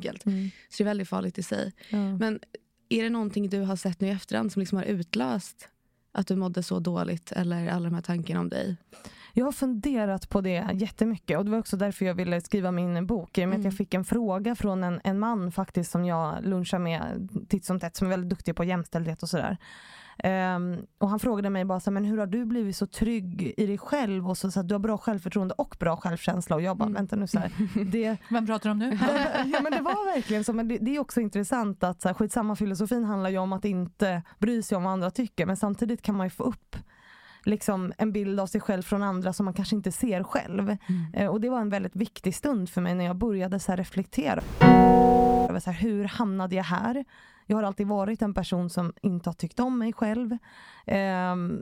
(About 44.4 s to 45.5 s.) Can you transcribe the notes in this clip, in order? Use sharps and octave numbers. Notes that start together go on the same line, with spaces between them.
F#3 B3 A#4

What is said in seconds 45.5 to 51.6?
över så här, hur hamnade jag här? Jag har alltid varit en person som inte har tyckt om mig själv. Eh,